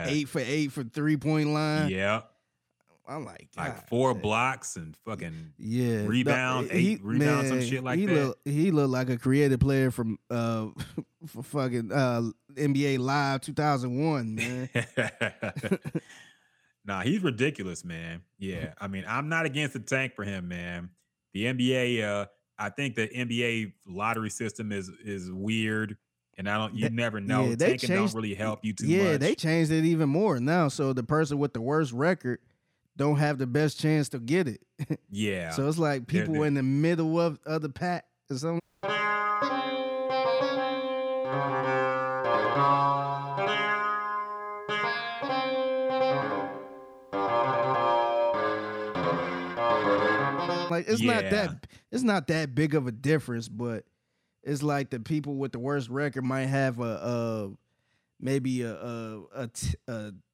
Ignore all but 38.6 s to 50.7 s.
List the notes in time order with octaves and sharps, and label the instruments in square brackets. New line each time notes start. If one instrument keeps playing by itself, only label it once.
[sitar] G3
G#3
C#4
C4
C4
A#3
C#4
C4
C3
C#3
C3
C3
A#2
G#2
A#2
C#3
G3
G#3
G#3
A#3
C#4
C4
C4
C4
C#3
G#2
G2
G2
A#2
C3
A#2
C3
A#2
G#2
F2
E2
F2
A#2
G#2
G2
G#2
C#3
F3
F3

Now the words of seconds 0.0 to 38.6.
like eight for eight for three point line. yeah, I'm like, like four damn. blocks and fucking Yeah, rebound, No, eight rebounds, some shit like he that. Look, he looked like a creative player from uh for fucking uh NBA Live 2001, man. nah, he's ridiculous, man. Yeah, I mean, I'm not against the tank for him, man. The NBA, uh, I think the NBA lottery system is is weird, and I don't. You That- never know. yeah, they Tanking don't changed- really help you too much. yeah, much. they changed it even more now. So the person with the worst record don't have the best chance to get it. yeah. So it's like They're- people they're- in the middle of, of the pack or something